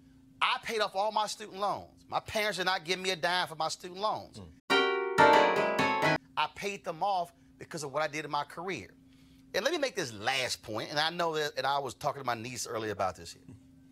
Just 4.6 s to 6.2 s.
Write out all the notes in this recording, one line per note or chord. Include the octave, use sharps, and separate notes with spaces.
F#4 G4 A#4 G5 A#5
A3 A#3 D4 D#4 A4 A#4
F#3 C4 E4 G#4 D5 D#5
G#3 E4
C4 A4 C#5 G#5
D#3 E4 B4 G#5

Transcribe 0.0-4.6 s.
I paid off all my student loans. My parents did not give me a dime for my student loans.